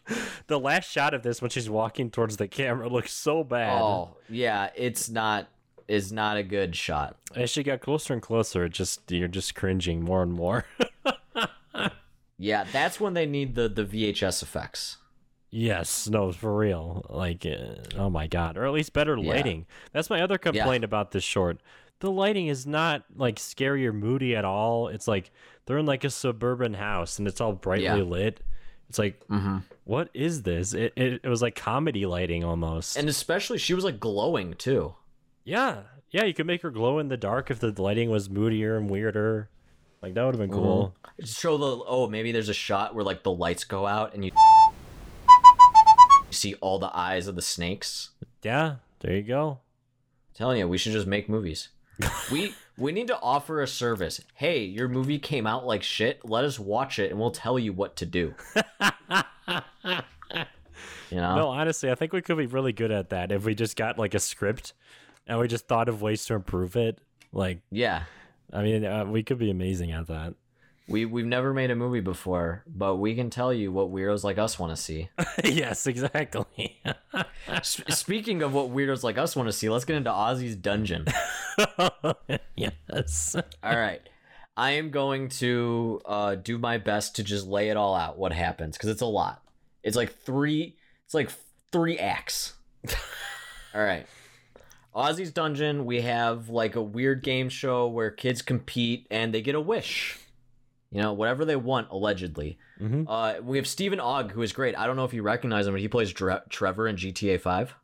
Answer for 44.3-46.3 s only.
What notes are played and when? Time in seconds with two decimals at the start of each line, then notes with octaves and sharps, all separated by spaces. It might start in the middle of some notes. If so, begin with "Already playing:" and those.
44.36 A5
45.28 B5
45.43 B5
45.59 B5
45.74 A5
45.85 A5
45.97 B5
46.09 C#6